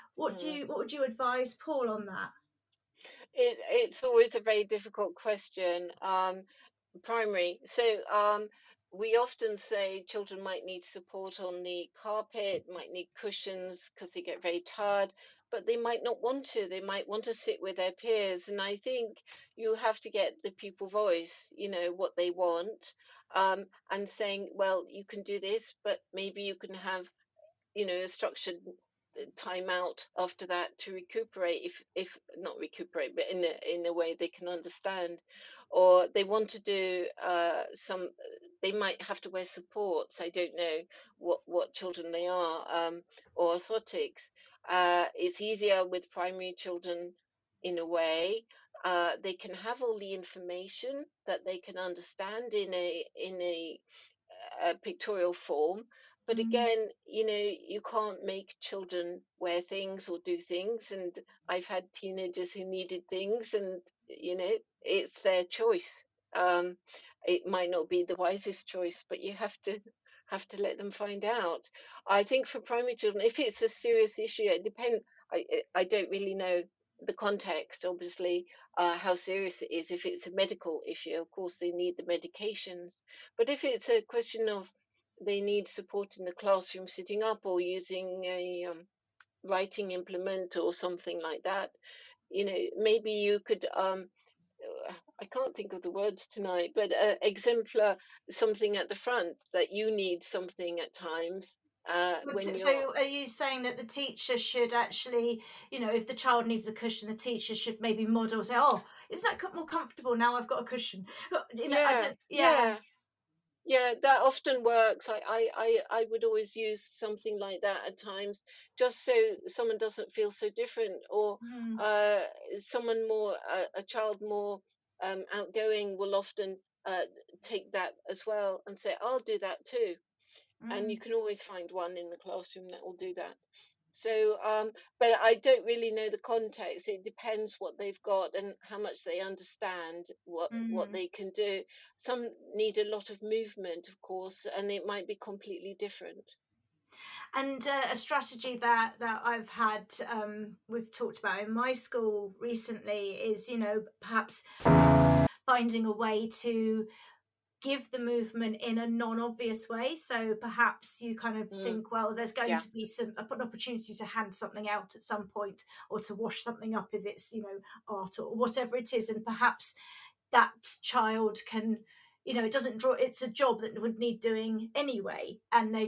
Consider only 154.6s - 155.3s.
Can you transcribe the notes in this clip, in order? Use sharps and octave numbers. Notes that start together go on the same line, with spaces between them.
E2 C#3 E3